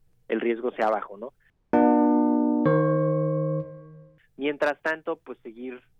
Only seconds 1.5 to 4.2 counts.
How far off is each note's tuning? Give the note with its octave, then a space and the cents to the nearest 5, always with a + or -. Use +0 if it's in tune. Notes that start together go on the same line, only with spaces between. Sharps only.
B3 -45 D4 +30 F4 +45
D#3 +0 C5 +30 C#6 +0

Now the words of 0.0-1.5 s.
el riesgo sea bajo, ¿no?